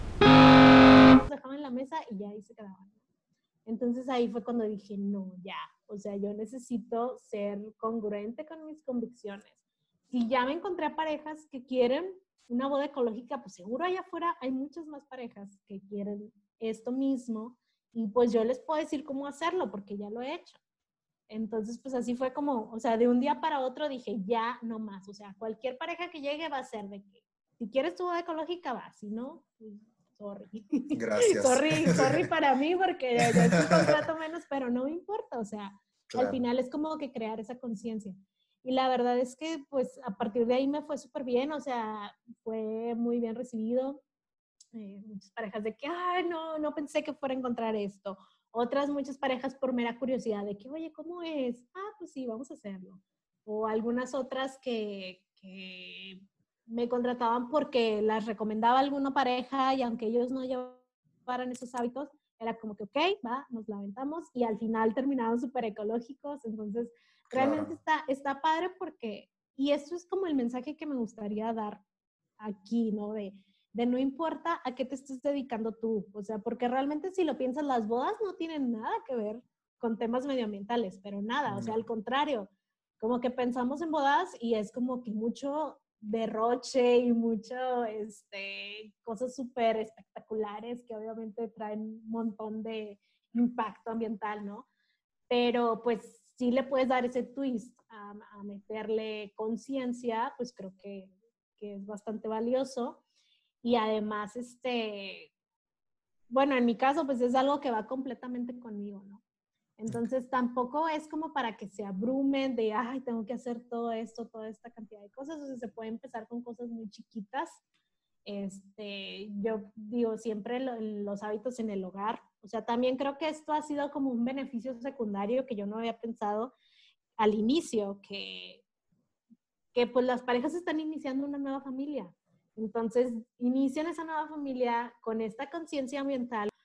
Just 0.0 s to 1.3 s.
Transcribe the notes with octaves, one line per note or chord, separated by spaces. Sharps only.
C4 G#4